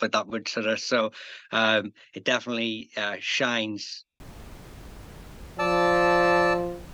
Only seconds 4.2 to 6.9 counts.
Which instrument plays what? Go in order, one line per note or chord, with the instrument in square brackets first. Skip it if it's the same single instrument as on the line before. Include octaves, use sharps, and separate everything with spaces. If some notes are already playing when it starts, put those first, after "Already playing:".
[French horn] F3 [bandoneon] D5 A5 E6